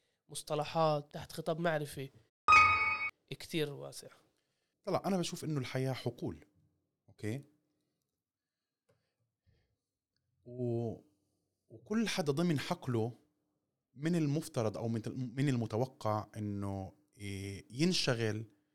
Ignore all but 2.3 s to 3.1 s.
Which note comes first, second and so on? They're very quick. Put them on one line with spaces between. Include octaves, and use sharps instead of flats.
D#6 D#7 C#7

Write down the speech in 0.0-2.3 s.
مصطلحات تحت خطاب معرفي